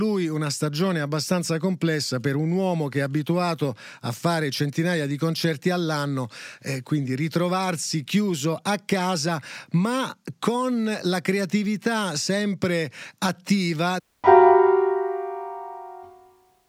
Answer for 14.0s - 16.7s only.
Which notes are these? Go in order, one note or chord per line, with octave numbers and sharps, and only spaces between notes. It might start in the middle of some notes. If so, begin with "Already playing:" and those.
F#4 G4 F5 A#5 B5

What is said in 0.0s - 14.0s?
lui una stagione abbastanza complessa per un uomo che è abituato a fare centinaia di concerti all'anno, eh, quindi ritrovarsi chiuso a casa, ma con la creatività sempre attiva,